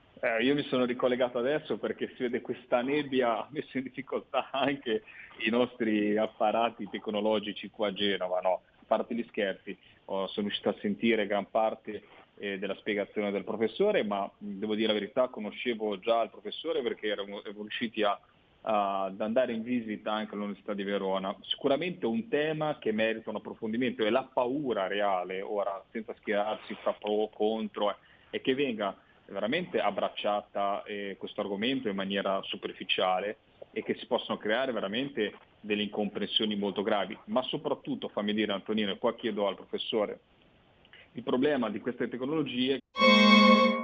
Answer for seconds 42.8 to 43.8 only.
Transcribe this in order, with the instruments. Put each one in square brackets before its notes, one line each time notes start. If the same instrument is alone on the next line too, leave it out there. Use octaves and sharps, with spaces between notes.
[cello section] G#3 A#3 [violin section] C5 C#6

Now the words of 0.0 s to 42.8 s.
Eh, io mi sono ricollegato adesso perché si vede questa nebbia ha messo in difficoltà anche i nostri apparati tecnologici qua a Genova, no? a parte gli scherzi, oh, sono riuscito a sentire gran parte eh, della spiegazione del professore, ma devo dire la verità, conoscevo già il professore perché eravamo, riusciti a, a, ad andare in visita anche all'Università di Verona. Sicuramente un tema che merita un approfondimento è la paura reale, ora senza schierarsi fra pro o contro, eh, e che venga veramente abbracciata eh, questo argomento in maniera superficiale e che si possono creare veramente delle incomprensioni molto gravi, ma soprattutto, fammi dire Antonino, e qua chiedo al professore, il problema di queste tecnologie,